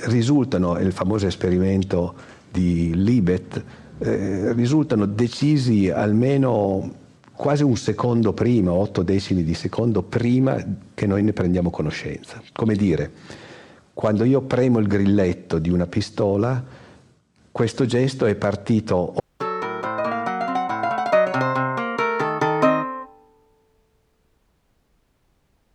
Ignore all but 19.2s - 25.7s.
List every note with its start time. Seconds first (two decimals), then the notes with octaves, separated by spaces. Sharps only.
19.40 F#3 A4
19.62 A2 A#4
19.83 A2 C5
19.98 D#5
20.04 A#3
20.11 F5
20.26 F#3 F#5
20.41 F5
20.48 C4
20.55 F#5
20.69 A2 F#5
20.83 F5
20.91 A3
20.98 F#5
21.06 F5
21.12 F#3 D#5
21.27 C#5
21.34 C3
21.41 C5
21.55 C3
21.77 A#3
21.98 A3 A#4
22.19 D#3 A4
22.41 D#3 A4
22.62 C4 D#5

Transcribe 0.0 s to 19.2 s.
risultano, il famoso esperimento di Libet, eh, risultano decisi almeno quasi un secondo prima, otto decimi di secondo prima che noi ne prendiamo conoscenza. Come dire, quando io premo il grilletto di una pistola, questo gesto è partito